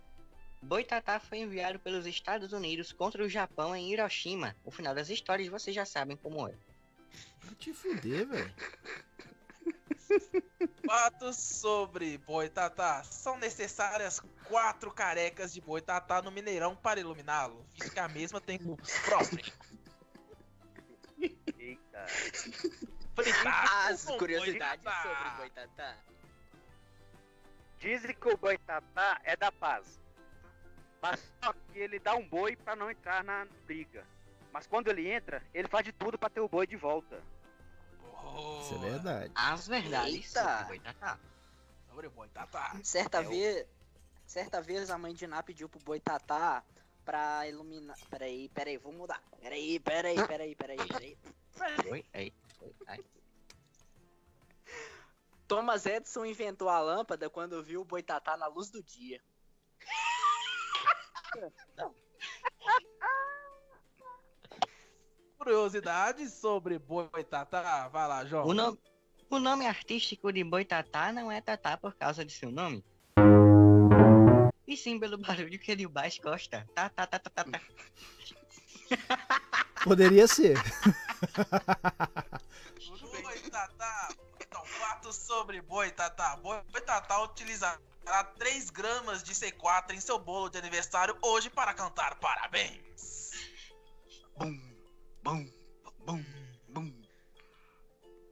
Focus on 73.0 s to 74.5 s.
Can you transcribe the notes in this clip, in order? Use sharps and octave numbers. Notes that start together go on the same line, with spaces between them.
G#2
G#2
A2
B2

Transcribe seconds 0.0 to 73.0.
Boitatá foi enviado pelos Estados Unidos contra o Japão em Hiroshima. O final das histórias vocês já sabem como é. Vai te fuder, velho. Fatos sobre Boitatá. São necessárias quatro carecas de Boitatá no Mineirão para iluminá-lo, visto que a mesma tem grupos próximos. Eita. As curiosidades Boitatá. sobre Boitatá. Dizem que o Boitatá é da paz. Mas só que ele dá um boi pra não entrar na briga. Mas quando ele entra, ele faz de tudo pra ter o boi de volta. Isso é verdade. As verdades Eita. sobre Boitatá. Sobre Boitatá. Certa É o- vez, certa vez a mãe de Ná pediu pro Boitatá pra iluminar. Peraí, peraí, vou mudar. Peraí, peraí, peraí, peraí, peraí. Oi, aí, oi, aí. Thomas Edison inventou a lâmpada quando viu o Boitatá na luz do dia. Curiosidades sobre Boitatá. Vai lá, João. O, nome, o nome artístico de Boitatá não é Tatá por causa de seu nome,